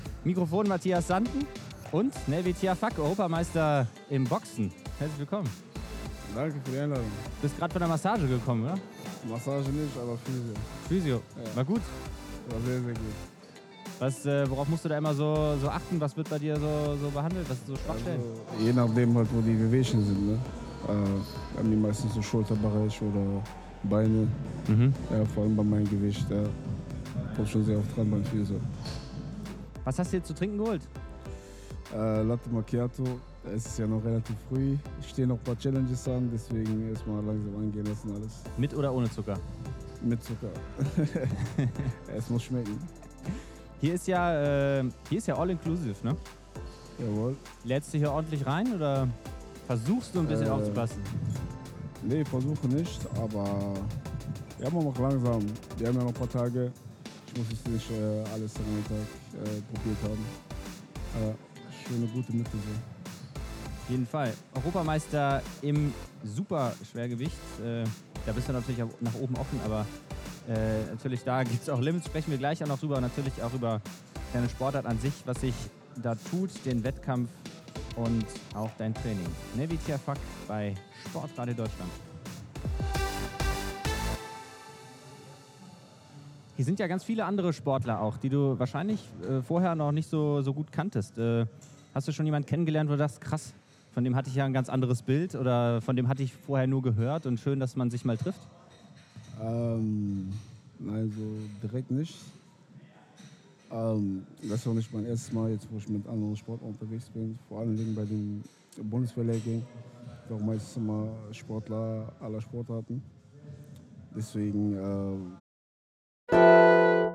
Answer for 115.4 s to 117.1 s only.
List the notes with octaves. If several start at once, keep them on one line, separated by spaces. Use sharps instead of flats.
F3 G4 A4 B4 E5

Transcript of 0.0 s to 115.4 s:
Mikrofon Matthias Sanden und Nelvi Tiafak, Europameister im Boxen. Herzlich willkommen. Danke für die Einladung. Du bist gerade von der Massage gekommen, oder? Massage nicht, aber Physio. Physio. Ja. War gut. War sehr, sehr gut. Was, äh, worauf musst du da immer so, so achten? Was wird bei dir so, so behandelt? Was sind so Schwachstellen? Also, je nachdem halt, wo die Wehwehchen sind. Ne? Äh, haben die meistens so Schulterbereich oder Beine. Mhm. Ja, vor allem bei meinem Gewicht. Ja. Kommt schon sehr oft dran beim Physio. Was hast du jetzt zu trinken geholt? Äh, Latte Macchiato, es ist ja noch relativ früh. Ich stehe noch ein paar Challenges an, deswegen erstmal langsam angehen lassen alles. Mit oder ohne Zucker? Mit Zucker. es muss schmecken. Hier ist ja, äh, hier ist ja all inclusive, ne? Jawohl. Lädst du hier ordentlich rein oder versuchst du ein bisschen Äh, aufzupassen? Nee, versuche nicht, aber ja, man macht langsam. Wir haben ja noch ein paar Tage. Ich muss jetzt nicht äh, alles an einem Tag äh, probiert haben. Äh, schon eine gute Mitte so. Auf jeden Fall. Europameister im Superschwergewicht. Äh, da bist du natürlich nach oben offen, aber äh, natürlich da gibt es auch Limits. Sprechen wir gleich auch noch drüber. Natürlich auch über deine Sportart an sich, was sich da tut, den Wettkampf und auch dein Training. Nevi Tiafak bei Sportradio Deutschland. Hier sind ja ganz viele andere Sportler auch, die du wahrscheinlich äh, vorher noch nicht so, so gut kanntest. Äh, hast du schon jemanden kennengelernt, wo du sagst, krass, von dem hatte ich ja ein ganz anderes Bild oder von dem hatte ich vorher nur gehört und schön, dass man sich mal trifft? Ähm, nein, so direkt nicht. Ähm, das auch nicht mein erstes Mal jetzt, wo ich mit anderen Sportlern unterwegs bin. Vor allen Dingen bei den Bundeswehrlehrgängen. Auch meistens immer Sportler aller Sportarten. Deswegen äh,